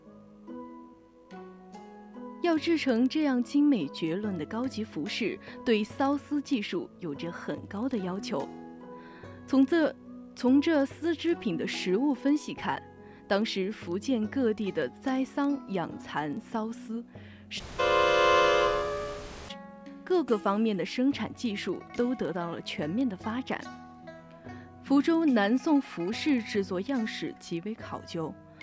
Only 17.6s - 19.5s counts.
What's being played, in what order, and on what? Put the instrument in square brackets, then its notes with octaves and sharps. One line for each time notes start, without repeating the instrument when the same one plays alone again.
[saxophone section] F4 B4 C5 [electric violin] G#4 D5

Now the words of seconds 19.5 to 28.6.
各个方面的生产技术都得到了全面的发展。福州南宋服饰制作样式极为考究，